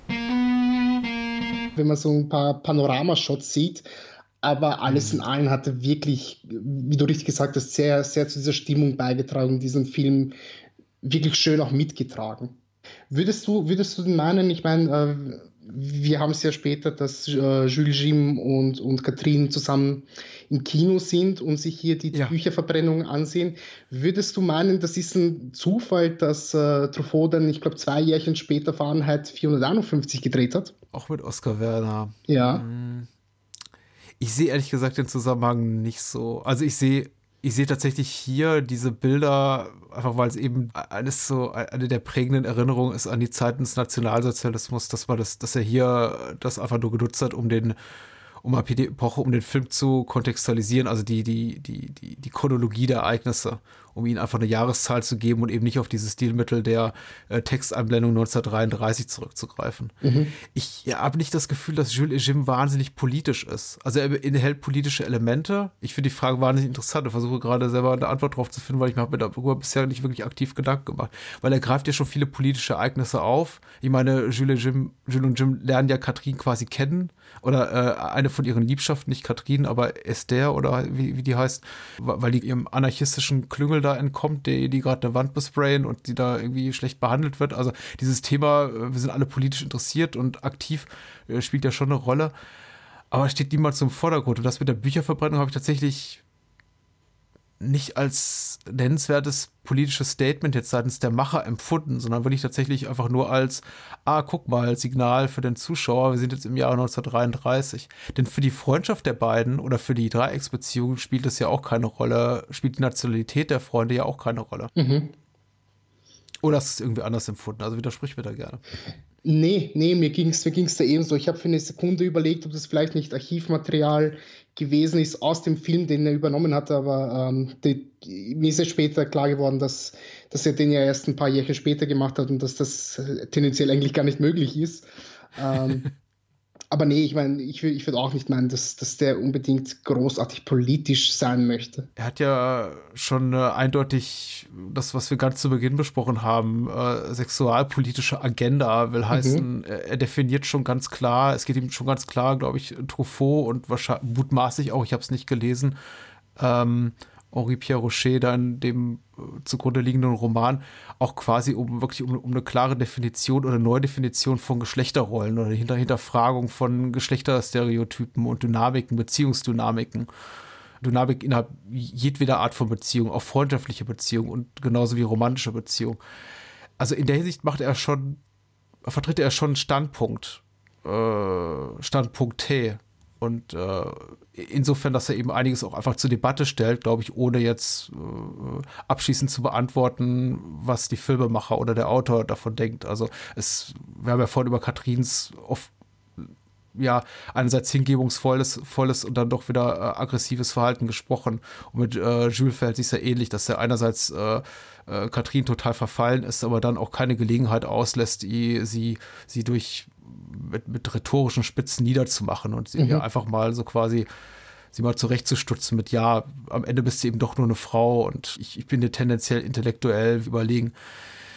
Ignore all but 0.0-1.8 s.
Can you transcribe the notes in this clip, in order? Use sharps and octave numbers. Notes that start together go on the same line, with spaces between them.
A#3
B3
A#3
A#3
A#3